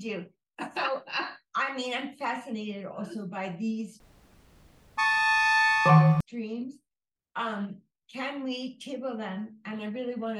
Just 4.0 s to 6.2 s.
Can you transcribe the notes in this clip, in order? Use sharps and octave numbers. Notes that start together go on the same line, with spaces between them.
A5 C#6 D#6
D#3 E3 F#5